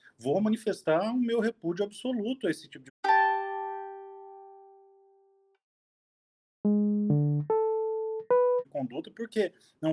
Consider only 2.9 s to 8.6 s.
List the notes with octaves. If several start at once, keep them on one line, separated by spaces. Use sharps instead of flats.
G4 A5
G#3
D3
A4
B4